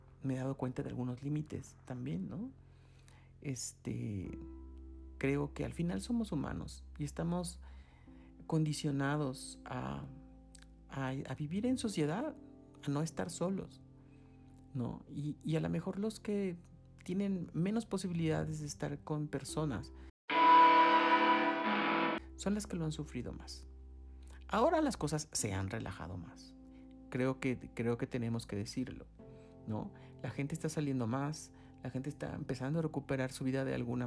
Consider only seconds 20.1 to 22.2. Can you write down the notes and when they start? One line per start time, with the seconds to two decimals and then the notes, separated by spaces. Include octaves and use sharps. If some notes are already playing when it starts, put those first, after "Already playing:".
20.31 D3 E4 B4
21.66 G#2 E3